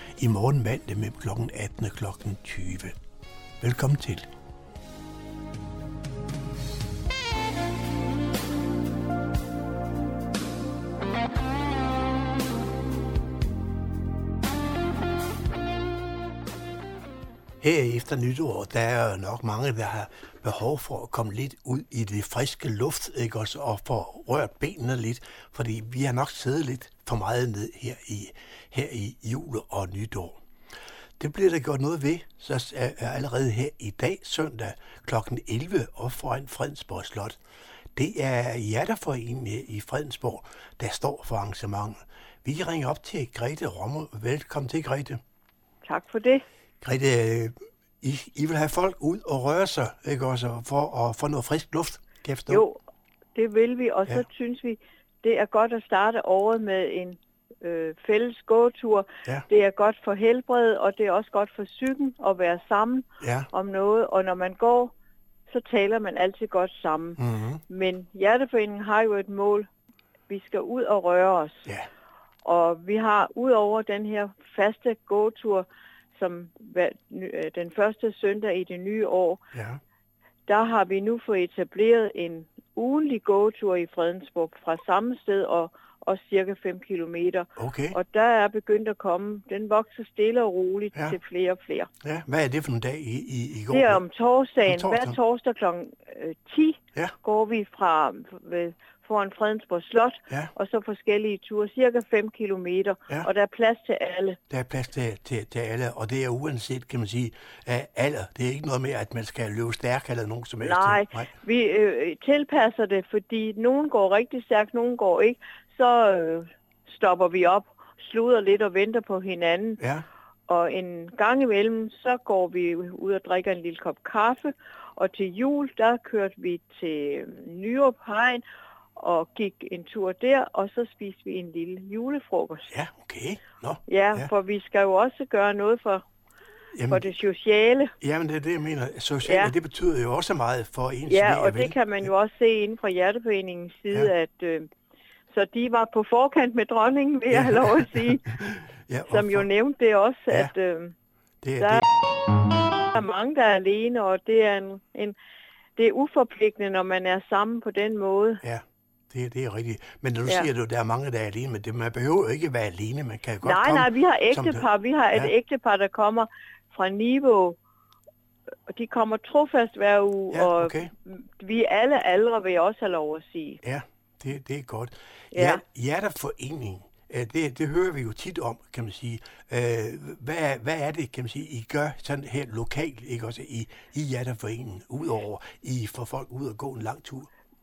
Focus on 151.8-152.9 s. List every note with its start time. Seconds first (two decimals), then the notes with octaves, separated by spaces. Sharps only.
151.83 A#5
152.03 C#5
152.28 G#2
152.51 E4
152.72 G4